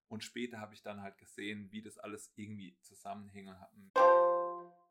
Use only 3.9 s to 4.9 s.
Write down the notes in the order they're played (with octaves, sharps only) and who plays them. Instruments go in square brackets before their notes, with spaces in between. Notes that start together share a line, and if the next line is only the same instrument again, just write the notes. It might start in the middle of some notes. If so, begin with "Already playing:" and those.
[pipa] F3 G4 C5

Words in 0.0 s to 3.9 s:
Und später habe ich dann halt gesehen, wie das alles irgendwie zusammenhing und habe ein